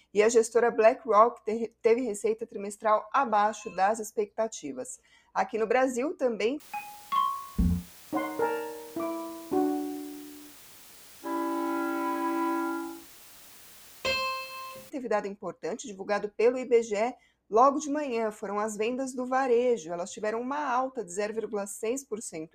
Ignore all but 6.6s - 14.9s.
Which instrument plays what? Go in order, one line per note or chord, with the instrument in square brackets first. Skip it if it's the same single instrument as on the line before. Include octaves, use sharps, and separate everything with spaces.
[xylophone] G#5
C6 C#6
[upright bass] F2
[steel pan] D#4 C#5 F#5 C6
A#4 D5 G#5 A5
E4 D6
D4 F#4
[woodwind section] G3 C#4 E4
[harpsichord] C5